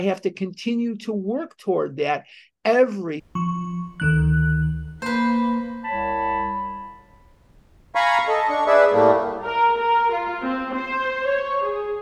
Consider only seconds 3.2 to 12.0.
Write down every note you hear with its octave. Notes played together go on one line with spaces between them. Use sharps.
F3 C#6
D2 D#3 F#6
A#3 B4 C5
C2 C#5 A5 B5
F5 G#5 A#5 B5 C#6
A4 D#5
D4 C#6
G#4 B4 D5 E5
A2 G3 A3 A#3
A#4
A#4
F4
C4
C5
C#5
G#4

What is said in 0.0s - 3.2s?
have to continue to work toward that every